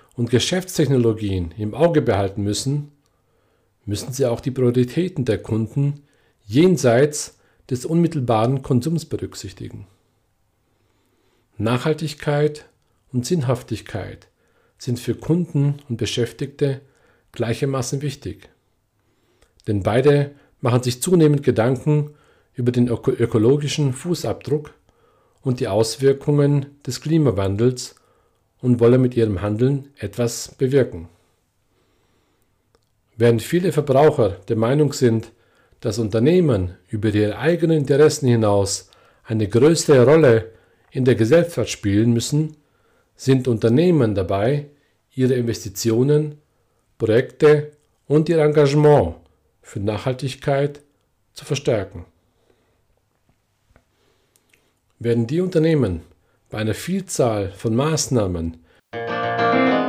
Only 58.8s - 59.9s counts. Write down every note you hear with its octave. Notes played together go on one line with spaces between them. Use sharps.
A#2
F3 A#3 D4
A#2
F3 A#3 D4
E3 C4
G#3 B3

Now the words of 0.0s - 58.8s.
und Geschäftstechnologien im Auge behalten müssen, müssen sie auch die Prioritäten der Kunden jenseits des unmittelbaren Konsums berücksichtigen. Nachhaltigkeit und Sinnhaftigkeit sind für Kunden und Beschäftigte gleichermaßen wichtig. Denn beide machen sich zunehmend Gedanken über den öko ökologischen Fußabdruck und die Auswirkungen des Klimawandels und wollen mit ihrem Handeln etwas bewirken. Während viele Verbraucher der Meinung sind, dass Unternehmen über ihre eigenen Interessen hinaus eine größere Rolle in der Gesellschaft spielen müssen, sind Unternehmen dabei, ihre Investitionen, Projekte und ihr Engagement für Nachhaltigkeit zu verstärken. Werden die Unternehmen bei einer Vielzahl von Maßnahmen